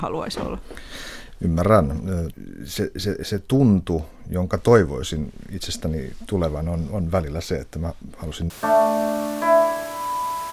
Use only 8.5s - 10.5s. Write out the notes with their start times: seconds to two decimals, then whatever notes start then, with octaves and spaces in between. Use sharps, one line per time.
8.63 A3 D4
9.42 E4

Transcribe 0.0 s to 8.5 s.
haluaisi olla. Ymmärrän. Se, se, se tuntu, jonka toivoisin itsestäni tulevan, on, on välillä se, että mä halusin